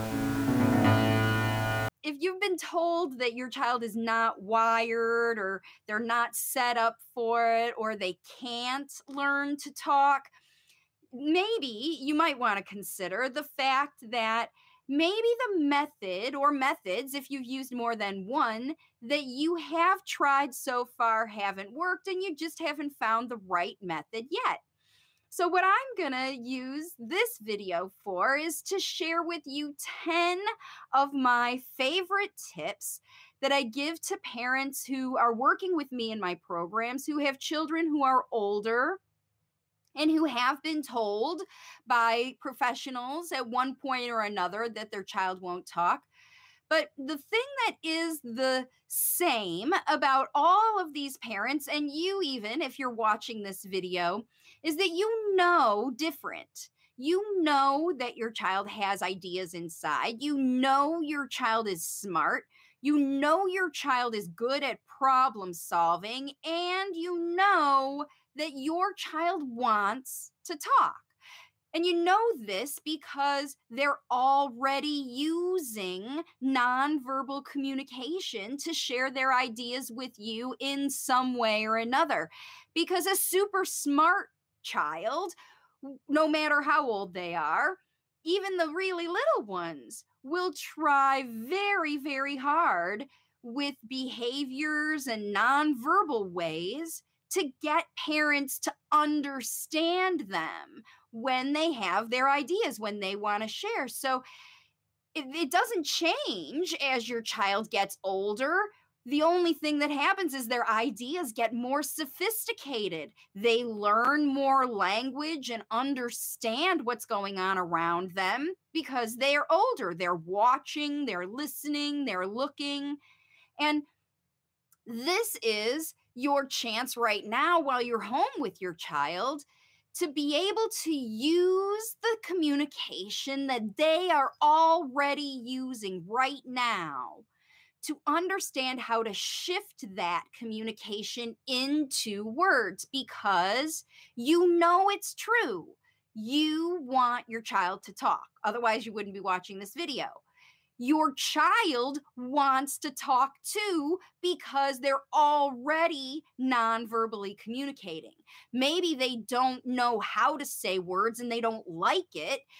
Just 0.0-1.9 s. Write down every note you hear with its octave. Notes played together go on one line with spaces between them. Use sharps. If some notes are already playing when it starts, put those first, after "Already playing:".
Already playing: A2
C#3
C#3
B2
A2
G#2
A2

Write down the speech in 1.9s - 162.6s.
if you've been told that your child is not wired or they're not set up for it or they can't learn to talk, maybe you might want to consider the fact that maybe the method or methods, if you've used more than one, that you have tried so far haven't worked and you just haven't found the right method yet. So, what I'm going to use this video for is to share with you 10 of my favorite tips that I give to parents who are working with me in my programs who have children who are older and who have been told by professionals at one point or another that their child won't talk. But the thing that is the same about all of these parents, and you even, if you're watching this video, is that you know different. You know that your child has ideas inside. You know your child is smart. You know your child is good at problem solving. And you know that your child wants to talk. And you know this because they're already using nonverbal communication to share their ideas with you in some way or another. Because a super smart child, no matter how old they are, even the really little ones, will try very, very hard with behaviors and nonverbal ways to get parents to understand them when they have their ideas, when they want to share. So it, it, doesn't change as your child gets older. The only thing that happens is their ideas get more sophisticated. They learn more language and understand what's going on around them because they are older. They're watching, they're listening, they're looking. And this is your chance right now while you're home with your child to be able to use the communication that they are already using right now to understand how to shift that communication into words because you know it's true. You want your child to talk. Otherwise, you wouldn't be watching this video your child wants to talk too because they're already non-verbally communicating. Maybe they don't know how to say words and they don't like it